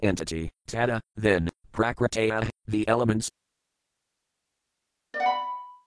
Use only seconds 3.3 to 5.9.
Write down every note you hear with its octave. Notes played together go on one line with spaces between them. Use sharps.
D5
F#5
B5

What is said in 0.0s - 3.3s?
entity, Tata, then, Prakritaya, the elements